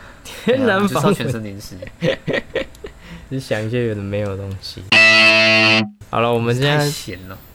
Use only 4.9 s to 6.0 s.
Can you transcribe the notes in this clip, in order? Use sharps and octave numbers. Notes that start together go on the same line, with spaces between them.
A2 E5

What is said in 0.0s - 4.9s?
天然防全蚊，身淋湿，只是想一些有的没有的东西。